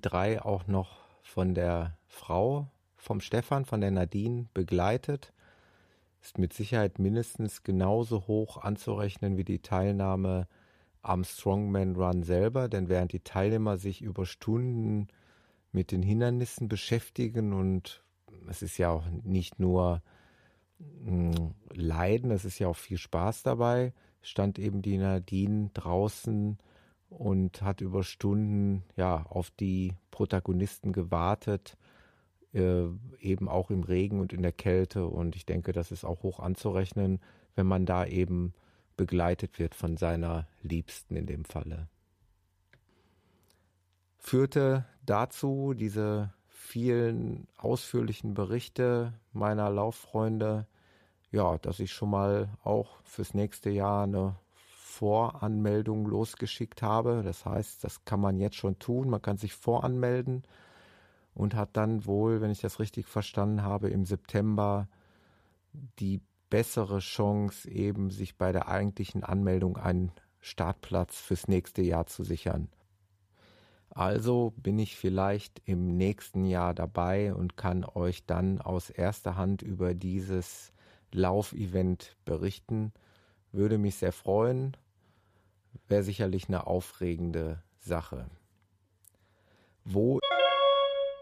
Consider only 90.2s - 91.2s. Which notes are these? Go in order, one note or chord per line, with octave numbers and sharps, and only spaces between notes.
C#5
F5
C#5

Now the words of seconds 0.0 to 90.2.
drei auch noch von der Frau vom Stefan, von der Nadine begleitet. Ist mit Sicherheit mindestens genauso hoch anzurechnen wie die Teilnahme am Strongman Run selber, denn während die Teilnehmer sich über Stunden mit den Hindernissen beschäftigen und es ist ja auch nicht nur hm, Leiden, es ist ja auch viel Spaß dabei. Stand eben die Nadine draußen und hat über Stunden ja auf die Protagonisten gewartet, äh, eben auch im Regen und in der Kälte. Und ich denke, das ist auch hoch anzurechnen, wenn man da eben begleitet wird von seiner Liebsten in dem Falle. Führte dazu diese vielen ausführlichen Berichte meiner Lauffreunde, ja, dass ich schon mal auch fürs nächste Jahr eine Voranmeldung losgeschickt habe. Das heißt, das kann man jetzt schon tun. Man kann sich voranmelden und hat dann wohl, wenn ich das richtig verstanden habe, im September die bessere Chance, eben sich bei der eigentlichen Anmeldung einen Startplatz fürs nächste Jahr zu sichern. Also bin ich vielleicht im nächsten Jahr dabei und kann euch dann aus erster Hand über dieses Laufevent berichten. Würde mich sehr freuen. Wäre sicherlich eine aufregende Sache. Wo